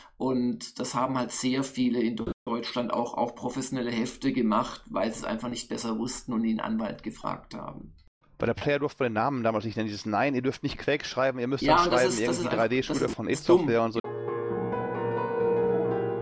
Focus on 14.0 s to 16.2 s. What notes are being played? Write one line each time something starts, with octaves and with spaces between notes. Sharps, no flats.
A#2 G#4
A#2
B1
B1 B4
A#2 A#4
A#4
A#2 B4
B1 A#4
G#4
B1
E4
A#2
G4